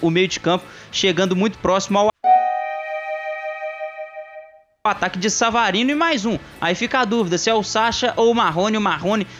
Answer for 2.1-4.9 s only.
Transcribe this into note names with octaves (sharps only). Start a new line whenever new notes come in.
D#5 F#5 G5